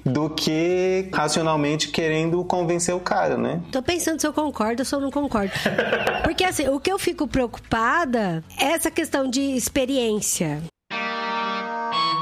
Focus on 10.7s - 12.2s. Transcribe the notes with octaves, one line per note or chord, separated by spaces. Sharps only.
G3 A#3 D#4
E3 C#6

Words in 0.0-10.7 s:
do que racionalmente querendo convencer o cara, né? Tô pensando se eu concordo ou se eu não concordo. Porque assim, o que eu fico preocupada é essa questão de experiência.